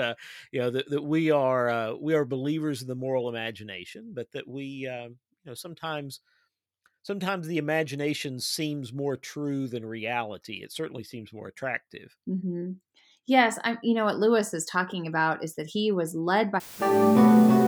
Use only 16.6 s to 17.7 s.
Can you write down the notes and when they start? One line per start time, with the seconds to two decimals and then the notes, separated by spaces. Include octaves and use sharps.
16.80 A2 G3 A3 D4 G4 D5
17.15 C3 F#3 B3 F#4
17.48 C3 F#3 B3 F#4